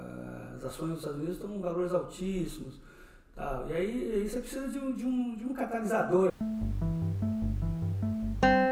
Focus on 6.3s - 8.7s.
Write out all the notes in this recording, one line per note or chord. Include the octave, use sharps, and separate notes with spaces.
A3
G1
E3
G2
A3
G1
E3
G2
A3
G1
G3 C4